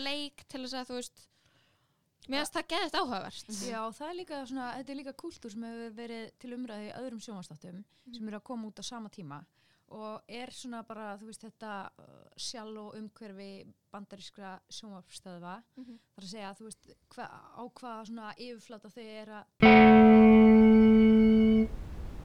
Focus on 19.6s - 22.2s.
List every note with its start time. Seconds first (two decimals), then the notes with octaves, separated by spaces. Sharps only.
19.63 A3 F#5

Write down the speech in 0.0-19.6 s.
leik til þess að þú veist mér finnst það geðist áhugavert. Já, það er líka svona, þetta er líka kúltúr sem hefur verið til umræði í öðrum sjónvastáttum sem eru að koma út á sama tíma og er svona bara, þú veist, þetta uh, sjálf og umhverfi bandarískra sjónvarpstöðva þar að segja, þú veist, hva, á hvað svona yfirflata þau er að